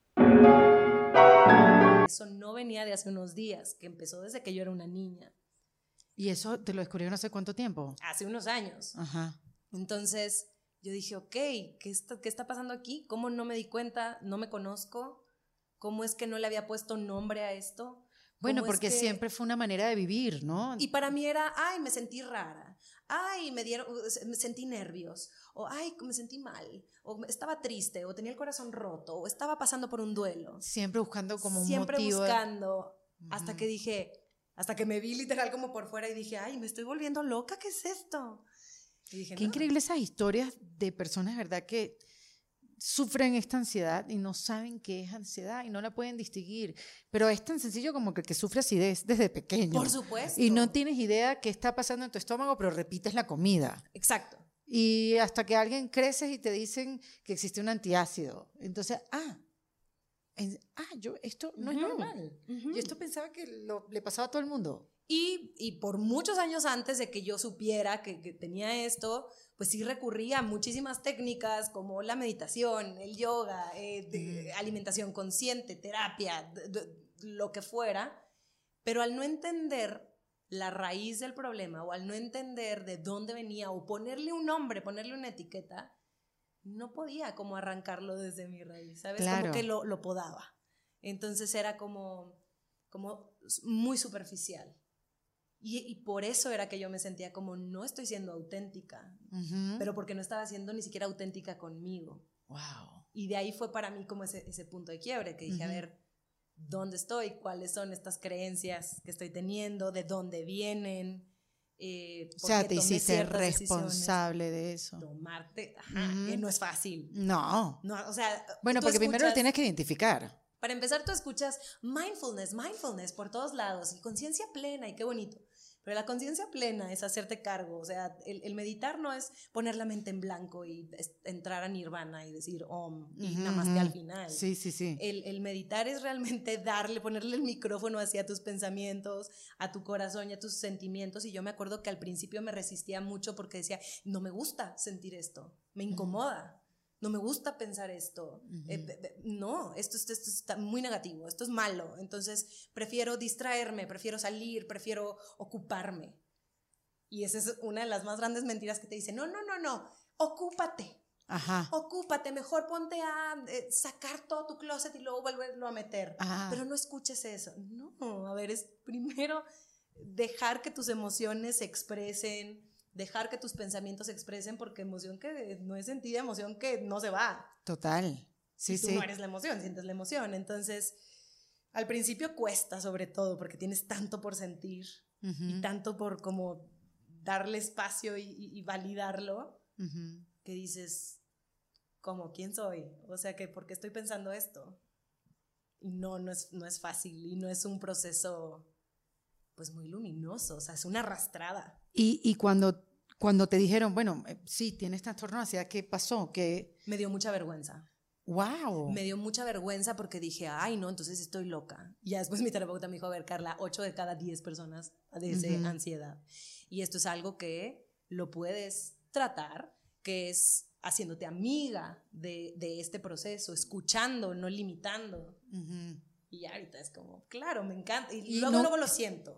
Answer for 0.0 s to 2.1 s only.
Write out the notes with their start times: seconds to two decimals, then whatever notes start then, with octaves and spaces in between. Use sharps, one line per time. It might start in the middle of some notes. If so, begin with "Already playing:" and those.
0.17 D#2 G#2 B2 F#4
0.44 G#4 C#5 F5
1.14 G4 B4 E5 F#5 A#5 C#6
1.45 A#1 F#3 A3 A5 G#6
1.81 G4 C#6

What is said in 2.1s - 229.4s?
eso no venía de hace unos días, que empezó desde que yo era una niña, ¿Y eso te lo descubrieron hace cuánto tiempo? hace unos años. Ajá. Entonces yo dije, ok, ¿qué está, ¿qué está pasando aquí? ¿Cómo no me di cuenta? ¿No me conozco? ¿Cómo es que no le había puesto nombre a esto? Bueno, ¿Cómo es porque que- siempre fue una manera de vivir, ¿no? Y para mí era, ay, me sentí rara, ay, me dieron, me sentí nervios, o ay, me sentí mal, o estaba triste, o tenía el corazón roto, o estaba pasando por un duelo. Siempre buscando como un Siempre motivo. de- buscando, hasta que dije, hasta que me vi literal como por fuera y dije, ay, me estoy volviendo loca, ¿qué es esto? Y dije, Qué "No". increíble esas historias de personas, ¿verdad? Que sufren esta ansiedad y no saben qué es ansiedad y no la pueden distinguir. Pero es tan sencillo como que, que sufre acidez desde pequeño. Por supuesto. Y no tienes idea qué está pasando en tu estómago, pero repites la comida. Exacto. Y hasta que alguien creces y te dicen que existe un antiácido. Entonces, ah, en- ah, yo, esto no es normal. Yo esto pensaba que lo- le pasaba a todo el mundo. Y, y por muchos años antes de que yo supiera que, que tenía esto, pues sí recurría a muchísimas técnicas como la meditación, el yoga, eh, de- alimentación consciente, terapia, lo que fuera, pero al no entender la raíz del problema o al no entender de dónde venía o ponerle un nombre, ponerle una etiqueta, no podía como arrancarlo desde mi raíz, ¿sabes? Claro. Como que lo, lo podaba. Entonces era como, como muy superficial. Y, y por eso era que yo me sentía como no estoy siendo auténtica, pero porque no estaba siendo ni siquiera auténtica conmigo. wow. Y de ahí fue para mí como ese, ese punto de quiebre, que dije, a ver, ¿dónde estoy? ¿Cuáles son estas creencias que estoy teniendo? ¿De dónde vienen? Eh, O ¿por sea, te hiciste responsable de eso. Tomarte, ajá, que no es fácil. No. No, o sea, Bueno, porque primero lo tienes que identificar. Para empezar, tú escuchas mindfulness, mindfulness por todos lados y conciencia plena y qué bonito. Pero la conciencia plena es hacerte cargo, o sea, el, el meditar no es poner la mente en blanco y es- entrar a nirvana y decir om y namaste ujú. al final. Sí, sí, sí. El, el meditar es realmente darle, ponerle el micrófono hacia tus pensamientos, a tu corazón y a tus sentimientos. Y yo me acuerdo que al principio me resistía mucho porque decía, no me gusta sentir esto, me incomoda. No me gusta pensar esto. Eh, no, esto, esto, esto está muy negativo, esto es malo. Entonces prefiero distraerme, prefiero salir, prefiero ocuparme. Y esa es una de las más grandes mentiras que te dicen, no, no, no, no, ocúpate. Ajá. Ocúpate, mejor ponte a eh, sacar todo tu closet y luego volverlo a meter. Ah. Pero no escuches eso. No, a ver, es primero dejar que tus emociones se expresen, dejar que tus pensamientos se expresen, porque emoción que no es sentida, emoción que no se va. Total. Sí, y tú sí. no eres la emoción, sientes la emoción. Entonces, al principio cuesta sobre todo, porque tienes tanto por sentir y tanto por como darle espacio y, y- y validarlo que dices, ¿cómo? ¿Quién soy? O sea, que ¿por qué estoy pensando esto? Y no, no es, no es fácil y no es un proceso pues muy luminoso, o sea, es una arrastrada. Y, y cuando, cuando te dijeron, bueno, eh, sí, tienes trastorno de ansiedad, ¿qué pasó? ¿Qué? Me dio mucha vergüenza. ¡Wow! Me dio mucha vergüenza porque dije, ay, no, entonces estoy loca. Y ya después mi terapeuta me dijo, a ver, Carla, 8 de cada 10 personas padece ansiedad. Y esto es algo que lo puedes tratar, que es haciéndote amiga de, de este proceso, escuchando, no limitando. Ujú. Y ya ahorita es como, claro, me encanta. Y, Y luego, no- luego lo siento.